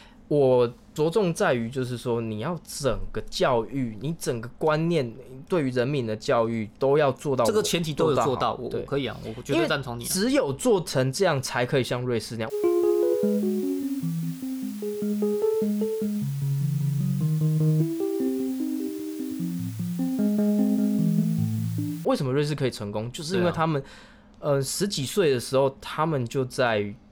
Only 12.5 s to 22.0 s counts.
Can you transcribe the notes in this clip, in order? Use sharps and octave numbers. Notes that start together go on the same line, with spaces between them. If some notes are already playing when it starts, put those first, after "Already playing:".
Already playing: G#4
F4
G#4
B4
G#3
F#4
C#4
C4
E3
C4
C4
G#3
G#4
G#3
G#4
A4
G#3
A4
G#3
C#3
C#3
E3
C#3
F#3
D#3
D#3
D#3
E4
G4
C4
C4
D#4
G4
D#4
C4
F3
A2
F3
C4
G#3
G#3
C4
G#3
E3
A3
A2
E3
D4